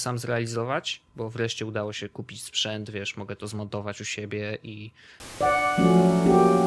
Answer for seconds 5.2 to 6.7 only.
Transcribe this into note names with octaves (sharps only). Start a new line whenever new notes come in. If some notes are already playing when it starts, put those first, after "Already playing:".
D5 F#5
F3 F#3 A3 C#4
A#3 C#4 F#4 G4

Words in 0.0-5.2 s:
sam zrealizować, bo wreszcie udało się kupić sprzęt, wiesz, mogę to zmontować u siebie i,